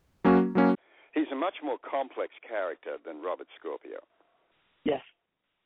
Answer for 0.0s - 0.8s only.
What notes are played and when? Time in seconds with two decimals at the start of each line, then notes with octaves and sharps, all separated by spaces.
0.24 F#3 A#3 C#4 F#4
0.55 F#3 A#3 C#4 F#4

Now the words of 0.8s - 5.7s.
He's a much more complex character than Robert Scorpio. Yes.